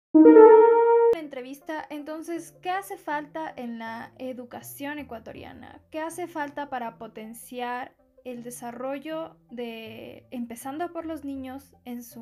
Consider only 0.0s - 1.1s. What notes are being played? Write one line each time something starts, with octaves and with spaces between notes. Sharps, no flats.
D#4
A#4
A4
A#4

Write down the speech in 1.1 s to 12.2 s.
la entrevista, entonces, ¿qué hace falta en la educación ecuatoriana? ¿Qué hace falta para potenciar el desarrollo de, empezando por los niños, en su